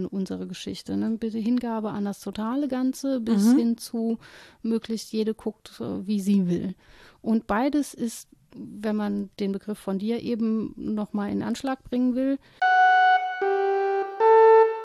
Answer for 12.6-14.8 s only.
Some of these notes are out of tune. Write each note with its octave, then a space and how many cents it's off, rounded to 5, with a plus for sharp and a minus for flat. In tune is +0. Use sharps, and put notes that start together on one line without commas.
F#5 +0
G4 +0
A4 +25